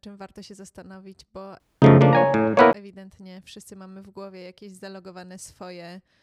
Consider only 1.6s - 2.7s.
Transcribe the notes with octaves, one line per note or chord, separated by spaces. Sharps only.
F#2 C#3 F3 A3 D#4
F3 A#3 D4
C#5 G#5 A#5
A2
A#3 B3 E4 A#4 B4 C#5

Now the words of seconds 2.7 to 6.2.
ewidentnie wszyscy mamy w głowie jakieś zalogowane swoje